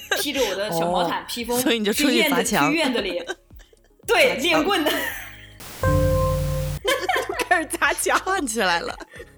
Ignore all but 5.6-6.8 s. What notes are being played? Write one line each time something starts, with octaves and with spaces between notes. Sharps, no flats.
G1 F2 D3 C5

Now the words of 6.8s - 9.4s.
开始砸墙，串起来了，